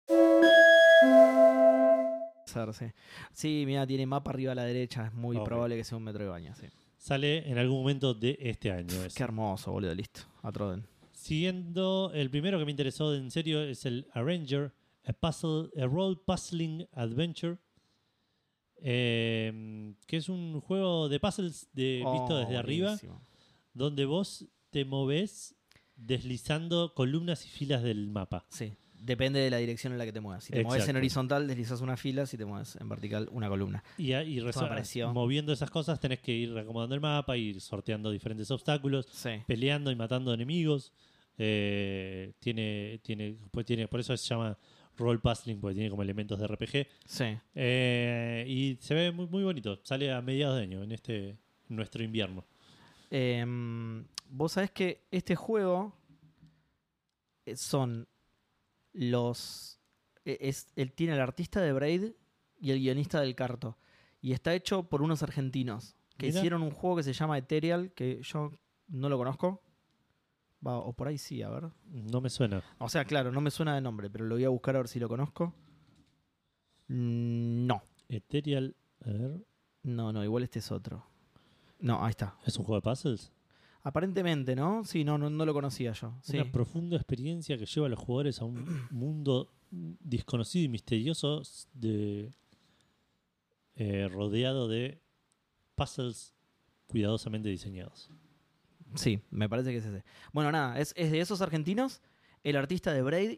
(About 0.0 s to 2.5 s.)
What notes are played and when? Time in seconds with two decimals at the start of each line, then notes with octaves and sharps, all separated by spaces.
0.09 E4 C#5
0.42 E5 G#6
1.02 C4